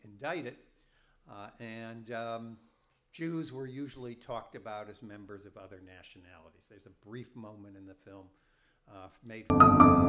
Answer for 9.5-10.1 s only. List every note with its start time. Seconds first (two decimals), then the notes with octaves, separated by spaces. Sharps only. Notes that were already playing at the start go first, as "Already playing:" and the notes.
Already playing: G1 F2 D6
9.60 G1 D#6
9.80 F2 D6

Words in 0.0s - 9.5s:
indicted. Uh, and um, Jews were usually talked about as members of other nationalities. There's a brief moment in the film uh, made